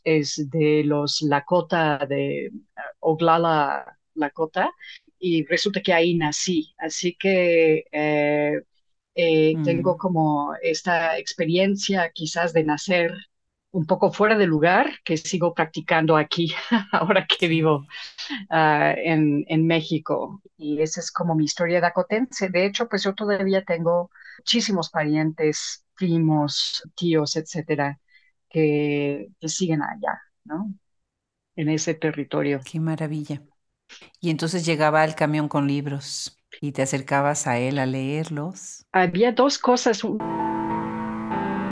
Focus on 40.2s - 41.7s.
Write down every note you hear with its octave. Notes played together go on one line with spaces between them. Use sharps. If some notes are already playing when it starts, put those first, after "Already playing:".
Already playing: C3 E3 A3 E4 A5
A#5
A5
A2 E3 A3 A#5
E2 C3 G3 A5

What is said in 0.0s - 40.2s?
es de los Lakota, de uh, Oglala Lakota, y resulta que ahí nací. Así que eh, eh, mm. tengo como esta experiencia quizás de nacer un poco fuera de lugar que sigo practicando aquí ahora que vivo ah, en, en, México. Y esa es como mi historia dacotense. De hecho, pues yo todavía tengo muchísimos parientes, primos, tíos, etcétera, que, que siguen allá, ¿no? En ese territorio. Qué maravilla. Y entonces llegaba el camión con libros. ¿Y te acercabas a él a leerlos? Había dos cosas,